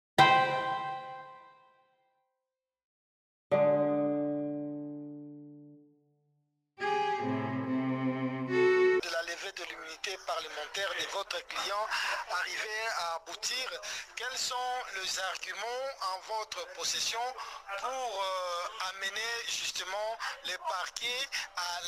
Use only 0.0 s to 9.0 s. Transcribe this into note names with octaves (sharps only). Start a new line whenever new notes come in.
C5 G5 B5
D3 G#3
G4 G#4
A2 C3
C3
F#4 A4